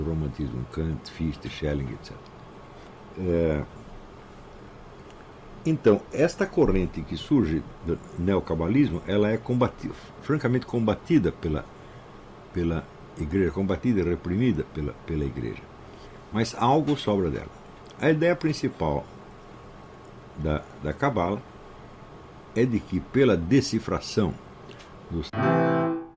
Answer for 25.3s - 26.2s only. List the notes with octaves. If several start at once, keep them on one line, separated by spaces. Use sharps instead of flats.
A2 C3 E3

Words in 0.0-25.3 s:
romantismo, Kant, Fichte, Schelling, etc. É, então, esta corrente que surge do neocabalismo, ela é combatida, francamente combatida pela, pela igreja, combatida e reprimida pela, pela igreja. Mas algo sobra dela. A ideia principal da, da Cabala é de que, pela decifração dos